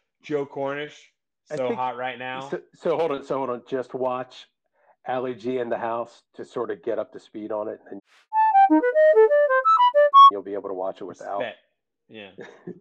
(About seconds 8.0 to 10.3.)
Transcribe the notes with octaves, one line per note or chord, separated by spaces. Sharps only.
A5
G5
D#4
B4
D#5
A4
D5
C5
E6
B5
D5
C#6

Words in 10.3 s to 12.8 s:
you'll be able to watch it without. Yeah.